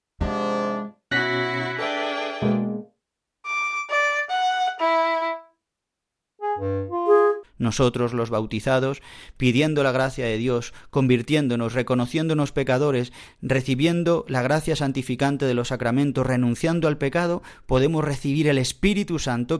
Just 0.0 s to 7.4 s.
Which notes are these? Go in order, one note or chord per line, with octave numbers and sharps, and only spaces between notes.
G#2 C3 F3 G#3 D4
B2 C#4 E4 F#4 C#5 F#6 A#6 B6
D4 G#4 A4 B4 E5 G5
B2 G#3 A#3
D6
D5
F#5
E4
G#4
G2
F4
G#4